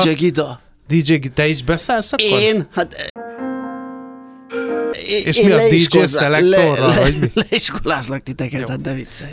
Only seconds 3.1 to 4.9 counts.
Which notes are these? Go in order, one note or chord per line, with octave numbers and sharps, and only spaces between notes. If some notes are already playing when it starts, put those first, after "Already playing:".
A#3
C4
A#3
C4 A#4
A#3 D#4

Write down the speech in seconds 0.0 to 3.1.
a DJ Gida. DJ, te is beszállsz akkor? Én, hát